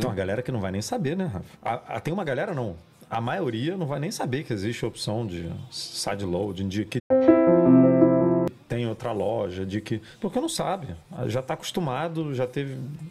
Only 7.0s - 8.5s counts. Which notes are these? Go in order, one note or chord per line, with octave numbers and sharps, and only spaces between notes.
C4
E4
F3
C3
C4
E4
F3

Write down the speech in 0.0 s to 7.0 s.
Tem uma galera que não vai nem saber, né, Rafa? A, a, tem uma galera, não a maioria não vai nem saber que existe a opção de side loading, de que